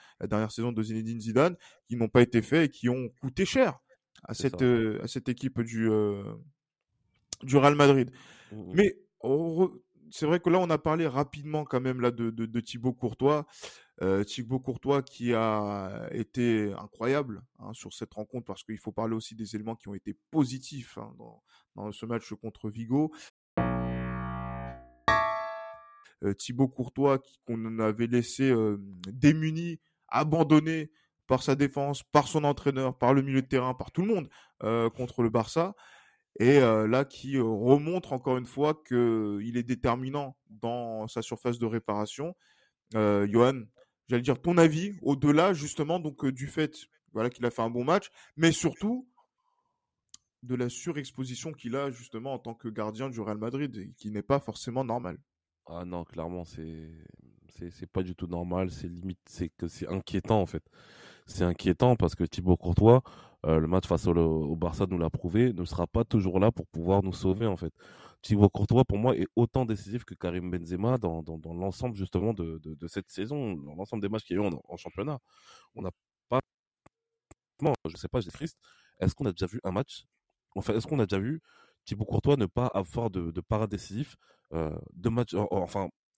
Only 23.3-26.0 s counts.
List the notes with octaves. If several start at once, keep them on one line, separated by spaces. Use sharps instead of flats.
B1
E5 A5 C#6 D6 G#6 A#6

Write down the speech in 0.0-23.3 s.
la dernière saison de Zinedine Zidane, qui n'ont pas été faits et qui ont coûté cher à cette à cette équipe du du Real Madrid. Mmh, mmh. Mais c'est vrai que là, on a parlé rapidement quand même là de, de, de Thibaut Courtois. Euh, Thibaut Courtois qui a été incroyable hein, sur cette rencontre parce qu'il faut parler aussi des éléments qui ont été positifs hein, dans, dans, ce match contre Vigo.